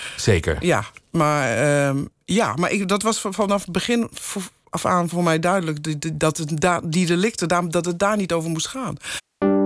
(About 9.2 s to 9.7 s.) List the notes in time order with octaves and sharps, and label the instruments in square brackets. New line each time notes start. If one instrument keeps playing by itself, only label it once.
[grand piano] G3 [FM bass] D4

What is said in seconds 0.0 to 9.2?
Zeker. ja, maar, ehm, ja, maar ik, dat was vanaf het begin af aan voor mij duidelijk... dat het daar, die delicten, dat het daar niet over moest gaan.